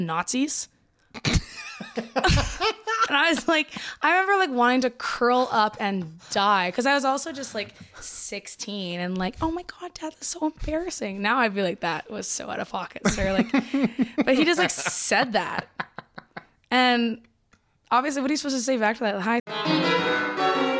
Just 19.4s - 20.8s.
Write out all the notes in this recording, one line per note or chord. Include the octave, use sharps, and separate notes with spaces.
G#3 A3
F2 F3 D#4
E4 A#4 B4
G2 B2
F#4 A4 C#5
C4 A#4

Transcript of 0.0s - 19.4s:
Nazis?" and I was like, I remember like wanting to curl up and die because I was also just like 16 and like, oh my god, dad, that's so embarrassing. Now I'd be like, that was so out of pocket, sir. Like, but he just like said that, and obviously, what are you supposed to say back to that? Hi,